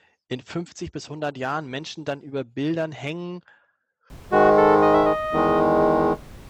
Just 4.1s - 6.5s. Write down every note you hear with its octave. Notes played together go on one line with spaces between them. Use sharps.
G#2 D#3 G#3 F#4
A4
D#5
E5
D#5
E2 D#3 G#3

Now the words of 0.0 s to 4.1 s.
in 50 bis 100 Jahren Menschen dann über Bildern hängen,